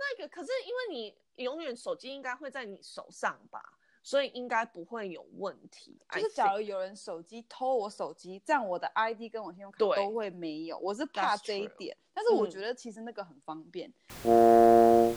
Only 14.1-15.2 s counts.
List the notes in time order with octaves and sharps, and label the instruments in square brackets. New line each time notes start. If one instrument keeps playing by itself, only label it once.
[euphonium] A#2